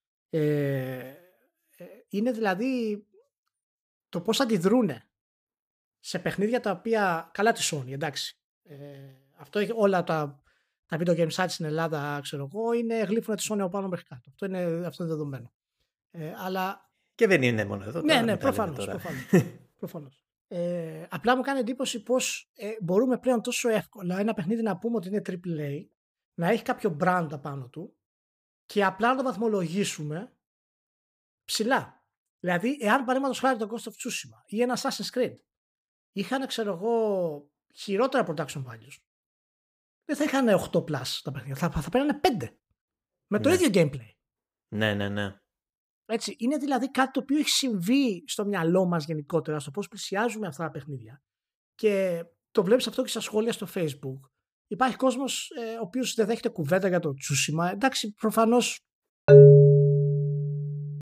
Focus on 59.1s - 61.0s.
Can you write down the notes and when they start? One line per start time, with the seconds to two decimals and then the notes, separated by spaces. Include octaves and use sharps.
59.28 D3 G#4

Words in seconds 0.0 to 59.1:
Ε, ε, είναι δηλαδή το πώς αντιδρούν σε παιχνίδια τα οποία. Καλά τη Sony, εντάξει. Ε, αυτό έχει όλα τα, τα video game sites στην Ελλάδα, ξέρω εγώ, είναι γλύφωνα τη Sony από πάνω μέχρι κάτω. Αυτό είναι, αυτό είναι δεδομένο. Ε, αλλά Και δεν είναι μόνο εδώ. ναι, τώρα, ναι, μην τα λέμε προφανώς, τώρα. προφανώς, προφανώς. Ε, απλά μου κάνει εντύπωση πως ε, μπορούμε πλέον τόσο εύκολα ένα παιχνίδι να πούμε ότι είναι AAA, να έχει κάποιο brand απάνω του και απλά να το βαθμολογήσουμε ψηλά. Δηλαδή, εάν παραδείγματο χάρη το Ghost of Tsushima ή ένα Assassin's Creed είχαν, ξέρω εγώ, χειρότερα production values, δεν θα είχαν 8 plus τα παιχνίδια, θα, θα παίρνανε 5. Με το Ναι. ίδιο gameplay. Ναι, ναι, ναι. Έτσι, είναι δηλαδή κάτι το οποίο έχει συμβεί στο μυαλό μας γενικότερα, στο πώς πλησιάζουμε αυτά τα παιχνίδια. Και το βλέπεις αυτό και στα σχόλια στο facebook. Υπάρχει κόσμος ε, ο οποίος δεν δέχεται κουβέντα για το Tsushima. Εντάξει, προφανώς